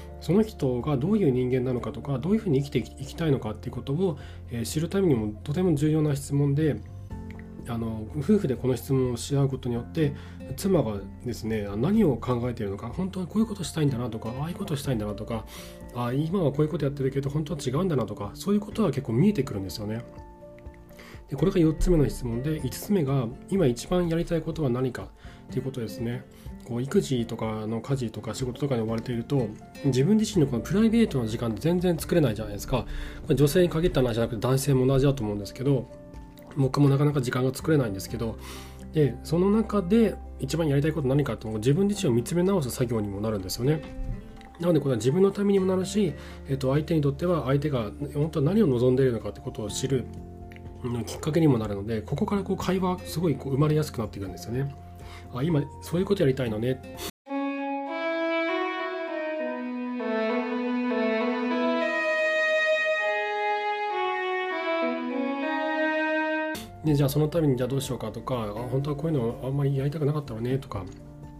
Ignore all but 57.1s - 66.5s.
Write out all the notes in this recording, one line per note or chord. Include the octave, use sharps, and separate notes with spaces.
C#4
E4
F#4
E4
D#4
B3
A3
B3
A3
B3
E4
D#5
G#4
F#4
E4
B3
C#4
D#4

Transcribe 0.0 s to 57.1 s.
その人がどういう人間なのかとか、どういうふうに生きていきたいのかっていうことを、えー、知るためにもとても重要な質問で、あの夫婦でこの質問をし合うことによって妻がですね何を考えているのか本当はこういうことしたいんだなとかああいうことしたいんだなとかあ今はこういうことやってるけど本当は違うんだなとかそういうことは結構見えてくるんですよね。でこれが4つ目の質問で5つ目が今一番やりたいことは何か ということですね。こう育児とかの家事とか仕事とかに追われていると自分自身のこのプライベートの時間って全然作れないじゃないですか。これ女性に限った話じゃなくて男性も同じだと思うんですけど僕もなかなか時間が作れないんですけどでその中で一番やりたいこと何かって自分自身を見つめ直す作業にもなるんですよね。なのでこれは自分のためにもなるし、えっと、相手にとっては相手が本当は何を望んでいるのかってことを知るのきっかけにもなるのでここからこう会話すごいこう生まれやすくなっていくんですよね。あ今そういうことやりたいのね